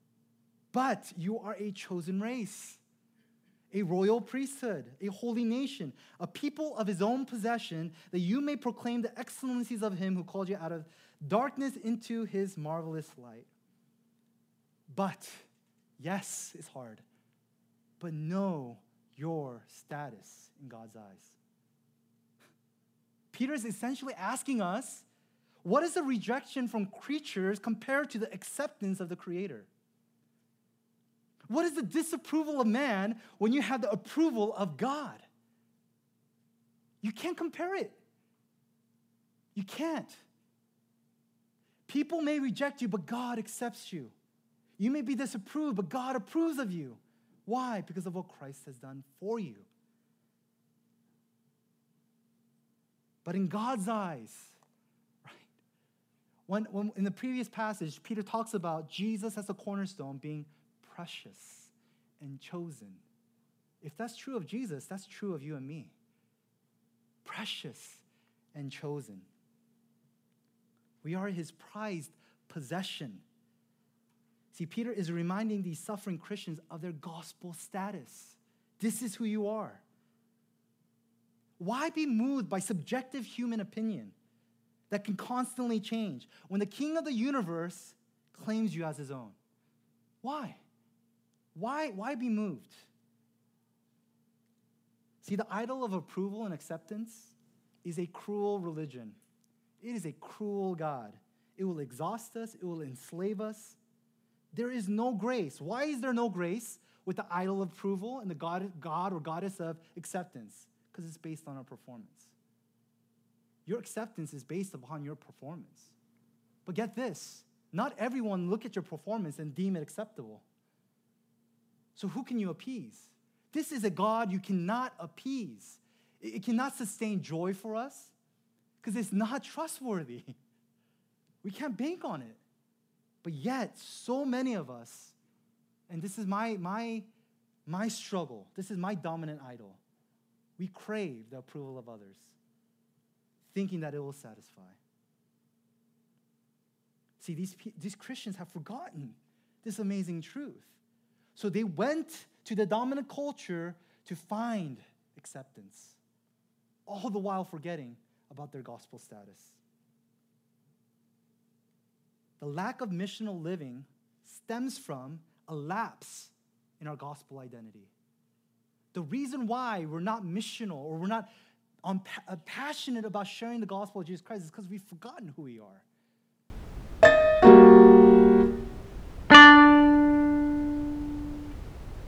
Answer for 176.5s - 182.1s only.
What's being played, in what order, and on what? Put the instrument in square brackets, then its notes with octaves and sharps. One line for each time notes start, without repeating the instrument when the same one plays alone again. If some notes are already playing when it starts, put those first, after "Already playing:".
[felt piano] D#5 A6
G3 A#3 F#4
[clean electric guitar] D4 D5